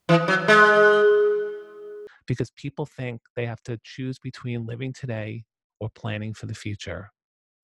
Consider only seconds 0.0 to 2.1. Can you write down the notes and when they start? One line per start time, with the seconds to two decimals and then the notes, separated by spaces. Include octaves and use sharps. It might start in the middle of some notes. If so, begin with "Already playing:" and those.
0.09 E3
0.28 F#3
0.48 G#3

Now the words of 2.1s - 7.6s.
Because people think they have to choose between living today or planning for the future.